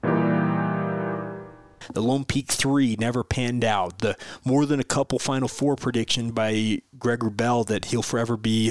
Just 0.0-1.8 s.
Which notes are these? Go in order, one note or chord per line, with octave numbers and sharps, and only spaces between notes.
A#2 E3 G3 D#4 G4